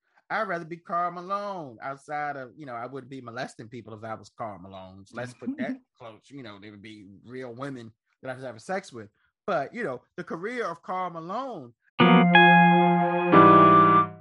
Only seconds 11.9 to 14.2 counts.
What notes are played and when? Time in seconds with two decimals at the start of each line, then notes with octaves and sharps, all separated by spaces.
12.00 F3 F#3 A#3 B3 F5
12.35 G#5
13.32 G#2 E3 G3 D6